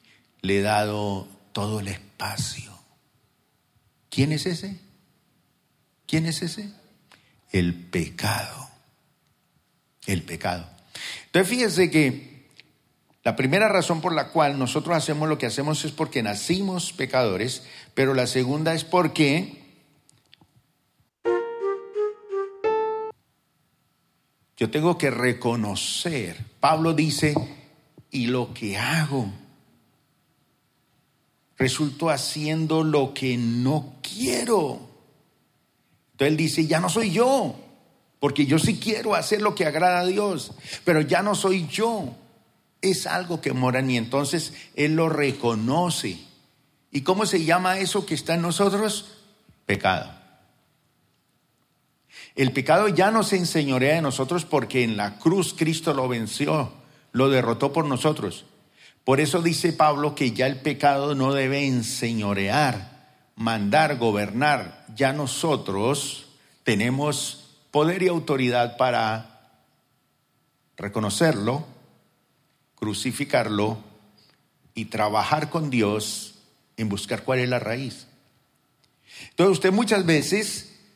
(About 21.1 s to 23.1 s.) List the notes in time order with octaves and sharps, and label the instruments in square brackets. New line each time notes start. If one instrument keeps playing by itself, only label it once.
[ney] F4 [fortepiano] A#4
[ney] G4
G#4
G4
[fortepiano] A4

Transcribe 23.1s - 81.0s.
yo tengo que reconocer. Pablo dice, y lo que hago, resulto haciendo lo que no quiero. Entonces él dice, ya no soy yo, porque yo sí quiero hacer lo que agrada a Dios, pero ya no soy yo. Es algo que mora en mí. Entonces él lo reconoce. ¿Y cómo se llama eso que está en nosotros? Pecado. El pecado ya no se enseñorea de nosotros porque en la cruz Cristo lo venció, lo derrotó por nosotros. Por eso dice Pablo que ya el pecado no debe enseñorear, mandar, gobernar. Ya nosotros tenemos poder y autoridad para reconocerlo, crucificarlo y trabajar con Dios en buscar cuál es la raíz. Entonces usted muchas veces